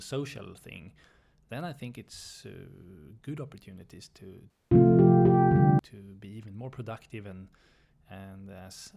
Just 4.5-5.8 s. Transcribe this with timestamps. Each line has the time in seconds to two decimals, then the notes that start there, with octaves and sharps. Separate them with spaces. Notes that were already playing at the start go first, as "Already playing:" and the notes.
4.71 C3 F3 A3 F4
4.99 G4
5.25 G4
5.51 D3 G3